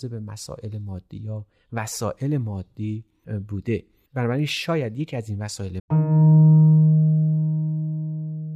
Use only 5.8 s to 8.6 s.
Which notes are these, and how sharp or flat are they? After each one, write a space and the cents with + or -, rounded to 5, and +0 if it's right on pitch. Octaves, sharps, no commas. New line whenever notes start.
D#3 +5